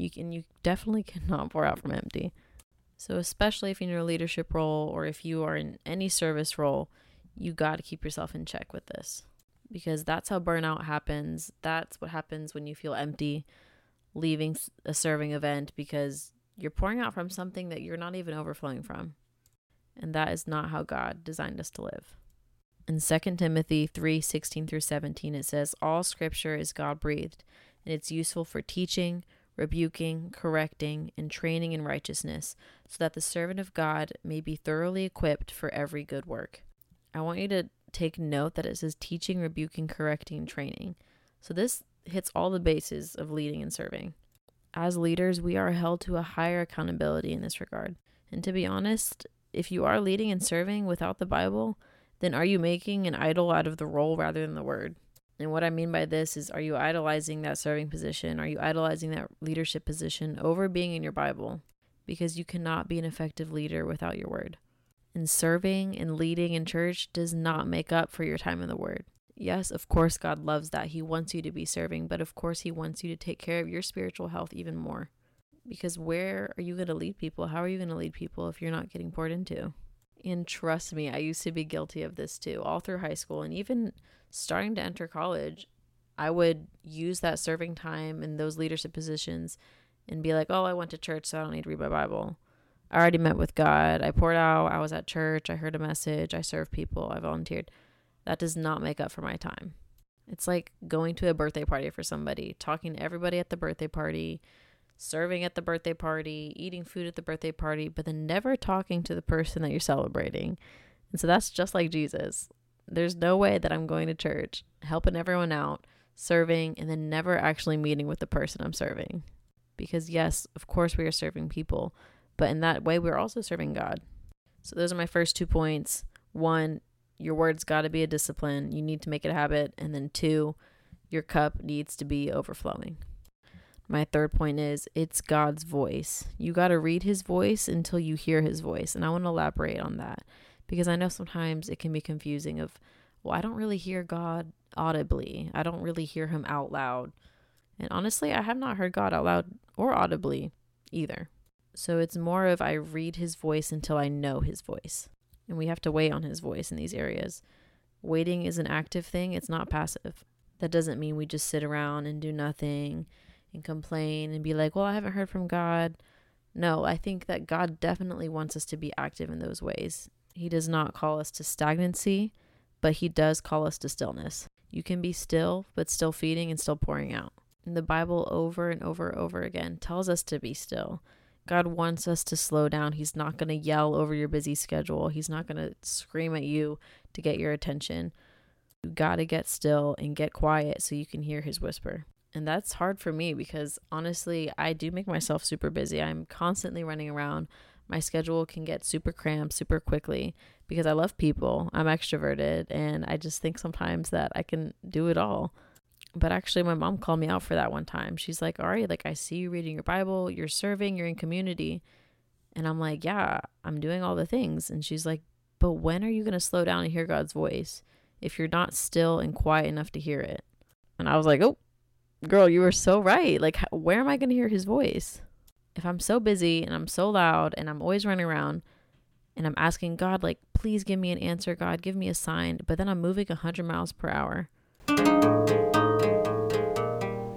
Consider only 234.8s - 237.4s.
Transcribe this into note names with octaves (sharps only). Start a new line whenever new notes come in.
D4
F3 G#3
D#4
A2
F3 G#3
A2 D#4
F3 G#3
A2
F3 G#3
A#2
G3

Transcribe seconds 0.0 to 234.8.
You can you definitely cannot pour out from empty. So especially if you're in a leadership role or if you are in any service role, you got to keep yourself in check with this. Because that's how burnout happens. That's what happens when you feel empty leaving a serving event because you're pouring out from something that you're not even overflowing from. And that is not how God designed us to live. In 2 Timothy 3 16 through 17, it says, All scripture is God breathed, and it's useful for teaching, rebuking, correcting, and training in righteousness, so that the servant of God may be thoroughly equipped for every good work. I want you to take note that it says teaching, rebuking, correcting, and training. So this hits all the bases of leading and serving. As leaders, we are held to a higher accountability in this regard. And to be honest, if you are leading and serving without the Bible, then are you making an idol out of the role rather than the word? And what I mean by this is are you idolizing that serving position? Are you idolizing that leadership position over being in your Bible? Because you cannot be an effective leader without your word. And serving and leading in church does not make up for your time in the word. Yes, of course, God loves that. He wants you to be serving, but of course, He wants you to take care of your spiritual health even more. Because where are you going to lead people? How are you going to lead people if you're not getting poured into? And trust me, I used to be guilty of this too, all through high school and even starting to enter college. I would use that serving time in those leadership positions and be like, oh, I went to church, so I don't need to read my Bible. I already met with God. I poured out. I was at church. I heard a message. I served people. I volunteered. That does not make up for my time. It's like going to a birthday party for somebody, talking to everybody at the birthday party, serving at the birthday party, eating food at the birthday party, but then never talking to the person that you're celebrating. And so that's just like Jesus. There's no way that I'm going to church, helping everyone out, serving, and then never actually meeting with the person I'm serving. Because, yes, of course, we are serving people, but in that way, we're also serving God. So, those are my first two points. One, your words got to be a discipline. You need to make it a habit. And then two, your cup needs to be overflowing. My third point is it's God's voice. You got to read his voice until you hear his voice. And I want to elaborate on that because I know sometimes it can be confusing of, well, I don't really hear God audibly. I don't really hear him out loud. And honestly, I have not heard God out loud or audibly either. So it's more of I read his voice until I know his voice. And we have to wait on his voice in these areas. Waiting is an active thing, it's not passive. That doesn't mean we just sit around and do nothing and complain and be like, well, I haven't heard from God. No, I think that God definitely wants us to be active in those ways. He does not call us to stagnancy, but he does call us to stillness. You can be still, but still feeding and still pouring out. And the Bible over and over and over again tells us to be still. God wants us to slow down. He's not going to yell over your busy schedule. He's not going to scream at you to get your attention. You got to get still and get quiet so you can hear his whisper. And that's hard for me because honestly, I do make myself super busy. I'm constantly running around. My schedule can get super cramped super quickly because I love people. I'm extroverted and I just think sometimes that I can do it all. But actually, my mom called me out for that one time. She's like, Ari, like, I see you reading your Bible, you're serving, you're in community. And I'm like, yeah, I'm doing all the things. And she's like, but when are you going to slow down and hear God's voice if you're not still and quiet enough to hear it? And I was like, oh, girl, you were so right. Like, where am I going to hear his voice? If I'm so busy and I'm so loud and I'm always running around and I'm asking God, like, please give me an answer, God, give me a sign, but then I'm moving 100 miles per hour